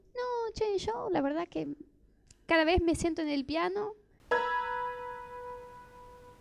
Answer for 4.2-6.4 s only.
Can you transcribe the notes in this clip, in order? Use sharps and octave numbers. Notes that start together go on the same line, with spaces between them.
B4 A#5 B5 E6 G#6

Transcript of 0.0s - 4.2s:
No, che, yo la verdad que cada vez me siento en el piano,